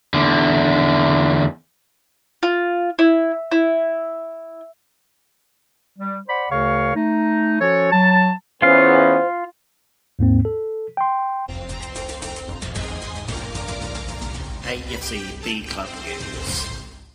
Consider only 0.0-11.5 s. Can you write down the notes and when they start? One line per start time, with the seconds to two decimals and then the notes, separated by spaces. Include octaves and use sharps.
0.14 E2 D3
2.43 F4
2.99 E4
3.52 E4
5.99 G3
6.29 C5 D5 F#5 B5
6.51 D2 C#3 A#4 C#5 F5 C#6
6.95 A3 D#4
7.61 F3 C#4 F#4 A4 C#5
7.92 F#3 A5
8.62 E2 B3 C#4 F4 C5 F5
10.19 D#2 G#2 A#3 C4
10.45 A4
10.97 G5 C6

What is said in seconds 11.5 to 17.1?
AFC B Club News.